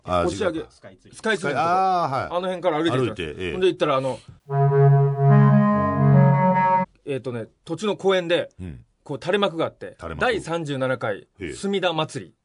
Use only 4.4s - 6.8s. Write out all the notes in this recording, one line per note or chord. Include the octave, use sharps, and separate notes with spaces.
C#3
C#3
C#3
C#3
G#3
G#3
F#2
C#3
F#3
F#3
F#3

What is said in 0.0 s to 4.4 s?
あ押し上スカイツリーのとこああ、はい。あの辺から歩いて歩いてええほんで行ったら、あの、